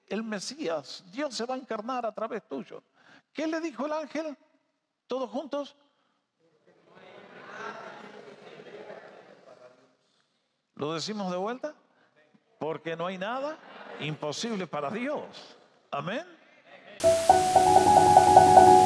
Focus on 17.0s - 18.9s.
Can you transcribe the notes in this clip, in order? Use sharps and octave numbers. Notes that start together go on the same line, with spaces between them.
E5
F#5
F#5
G#5
F#5
G#5
F#5
G#5
F#5
G#5
F#5
G#5
F#5
G#5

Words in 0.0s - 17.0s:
el Mesías, Dios se va a encarnar a través tuyo. ¿Qué le dijo el ángel? ¿Todos juntos? ¿Lo decimos de vuelta? Porque no hay nada imposible para Dios. Amén.